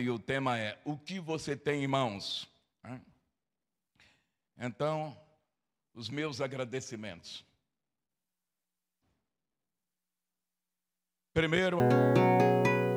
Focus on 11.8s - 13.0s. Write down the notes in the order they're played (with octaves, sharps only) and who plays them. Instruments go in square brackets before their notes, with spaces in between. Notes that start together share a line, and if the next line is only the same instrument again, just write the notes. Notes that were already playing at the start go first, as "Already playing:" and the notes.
Already playing: [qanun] B2 G#3 G#4
C#4
F#3
G#4
B4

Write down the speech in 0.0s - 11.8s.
e o tema é o que você tem em mãos. Então, os meus agradecimentos. Primeiro